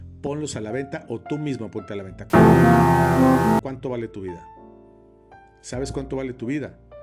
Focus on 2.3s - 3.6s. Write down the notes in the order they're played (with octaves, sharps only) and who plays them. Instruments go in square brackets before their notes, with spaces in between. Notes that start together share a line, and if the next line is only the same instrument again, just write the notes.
[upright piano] E2 C3 F3 [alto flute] A3
[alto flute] A#3
C4
A3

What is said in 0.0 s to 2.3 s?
ponlos a la venta o tú mismo ponte a la venta.